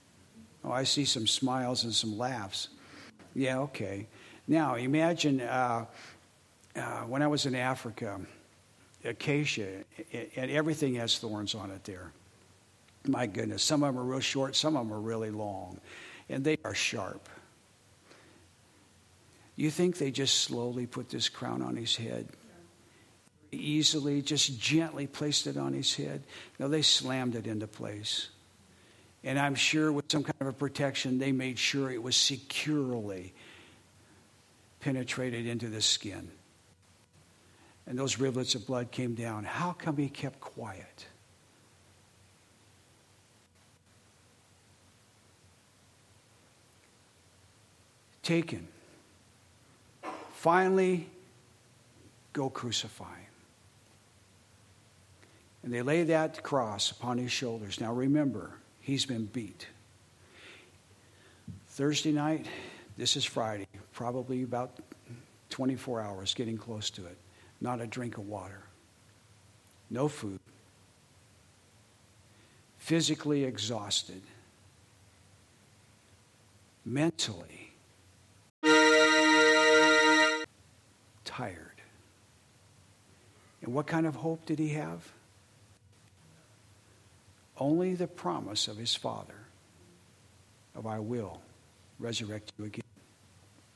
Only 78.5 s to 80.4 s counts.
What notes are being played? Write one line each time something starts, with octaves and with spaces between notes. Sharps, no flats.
D#4 A#4 F6 A#6 B6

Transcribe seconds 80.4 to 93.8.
tired. And what kind of hope did he have? Only the promise of his Father of I will resurrect you again.